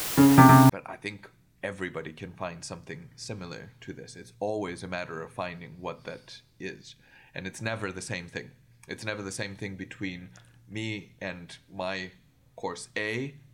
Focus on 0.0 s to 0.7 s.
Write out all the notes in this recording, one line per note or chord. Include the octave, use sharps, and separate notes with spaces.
C#3
C3
C3